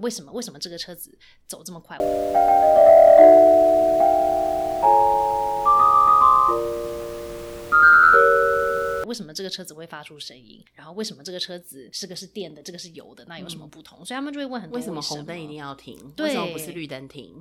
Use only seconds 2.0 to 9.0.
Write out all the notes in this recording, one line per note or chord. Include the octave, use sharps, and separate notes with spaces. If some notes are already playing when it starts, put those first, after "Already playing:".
Already playing: D4 G4 B4 D5 D#5 F5
F5 G5
F5 G5
D#5
D5 E5
E5 F#5
D#5 F5
D5 E5
D#4 F#4 A4 E5 F#5
F5 G5
F4 A4 C#5 G#5 A#5
D6
D#6
D6
D#6
C6 D6
F4 A#4 D5
D#6 F6
F6 G6
E6 F#6
E6 F#6
G4 A#4 C#5 E6 F#6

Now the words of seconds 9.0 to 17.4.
为什么这个车子会发出声音？然后为什么这个车子是个是电的，这个是油的？那有什么不同？所以他们就会问很多为什么红灯一定要停？对为什么不是绿灯停？